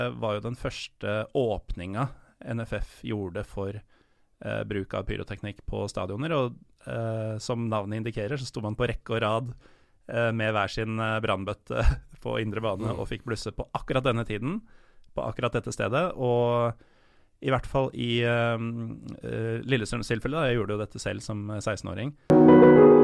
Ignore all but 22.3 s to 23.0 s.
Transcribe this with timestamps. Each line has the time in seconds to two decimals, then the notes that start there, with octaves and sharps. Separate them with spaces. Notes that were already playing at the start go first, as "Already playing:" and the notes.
Already playing: D#3 F#3 B3 C#5
22.48 B4
22.62 B4
22.76 G#4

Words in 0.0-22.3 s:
var jo den første åpninga NFF gjorde for uh, bruk av pyroteknikk på stadioner. Og uh, som navnet indikerer, så sto man på rekke og rad med hver sin brannbøtte på indre bane mm. og fikk blusse på akkurat denne tiden, på akkurat dette stedet. Og i hvert fall i Lillestrøms tilfelle, da, jeg gjorde jo dette selv som 16-åring,